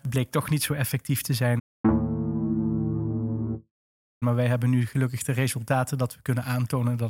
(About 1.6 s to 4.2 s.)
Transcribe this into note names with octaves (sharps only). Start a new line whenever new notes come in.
D#2 A2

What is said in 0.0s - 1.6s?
Bleek toch niet zo effectief te zijn.